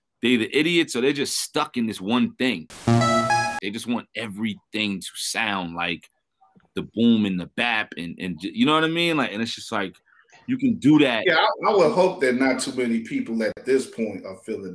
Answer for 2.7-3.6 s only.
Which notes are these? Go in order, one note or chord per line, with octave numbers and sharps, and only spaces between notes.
A#2
E5
G#5